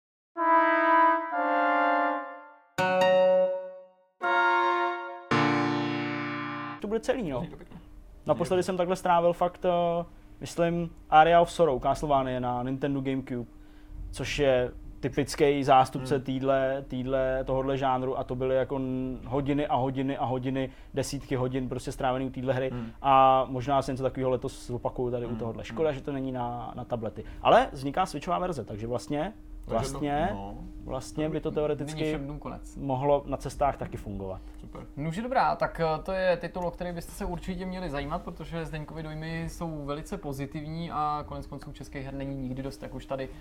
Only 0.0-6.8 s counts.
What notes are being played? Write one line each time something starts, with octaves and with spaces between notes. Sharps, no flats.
D#4 E4 B5
C#4 D4 C5 F5
F#3
A#5
F4 C#5 F5 A#5
A#2 D3